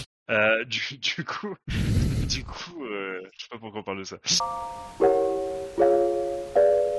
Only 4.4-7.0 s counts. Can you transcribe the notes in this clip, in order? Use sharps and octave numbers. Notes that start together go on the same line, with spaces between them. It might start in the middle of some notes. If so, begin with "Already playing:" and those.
Already playing: C5 F5 A#5 D6
E4 G4 A#4 C#5 F#5
F4 G#4 C#5 F5
G#4 B4 D5 F5